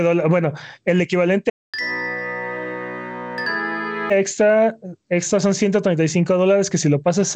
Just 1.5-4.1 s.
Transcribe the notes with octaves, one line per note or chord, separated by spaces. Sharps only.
A6
B2 F#3 B3 D#4 B6
A6
E3 A3 E4 G#4 G#6